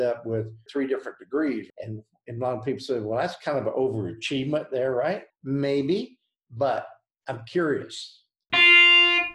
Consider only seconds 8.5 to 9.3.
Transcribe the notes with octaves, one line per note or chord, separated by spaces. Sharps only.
F4